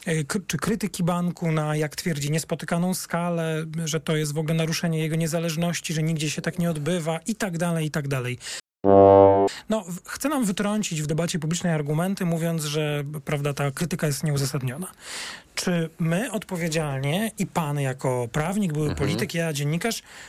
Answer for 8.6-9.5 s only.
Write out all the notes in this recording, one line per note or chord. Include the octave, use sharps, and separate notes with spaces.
G2